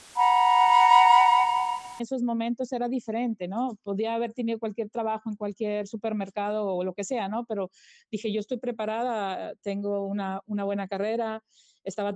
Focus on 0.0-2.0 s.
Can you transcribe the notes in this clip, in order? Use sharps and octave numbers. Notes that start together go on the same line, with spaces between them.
F#5 A#5 B5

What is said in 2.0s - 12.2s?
esos momentos era diferente, ¿no? Podía haber tenido cualquier trabajo en cualquier supermercado o lo que sea, ¿no? Pero dije, yo estoy preparada, tengo una, una buena carrera, estaba